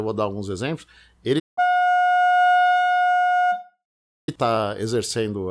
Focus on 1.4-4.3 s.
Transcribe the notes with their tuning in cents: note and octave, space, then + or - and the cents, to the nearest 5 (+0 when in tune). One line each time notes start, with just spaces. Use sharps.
F#5 -45